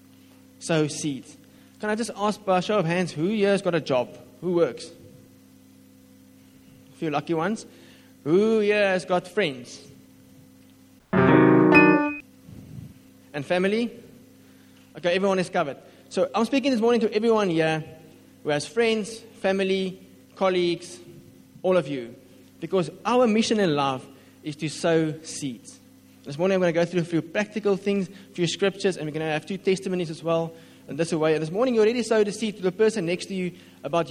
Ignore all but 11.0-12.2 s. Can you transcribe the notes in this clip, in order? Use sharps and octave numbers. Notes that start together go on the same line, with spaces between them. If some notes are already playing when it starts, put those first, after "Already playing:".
F#2 C3
C3 D#3 F#3
D4 D#7